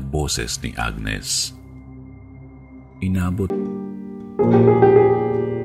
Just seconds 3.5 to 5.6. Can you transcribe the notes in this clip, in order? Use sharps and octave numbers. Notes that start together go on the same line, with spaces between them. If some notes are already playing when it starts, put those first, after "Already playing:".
Already playing: D3 G3 A#3 G4
A#2 F3 A#3 G#4
G4
G#4
G4
G#4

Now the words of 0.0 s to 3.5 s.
boses ni Agnes. Inabot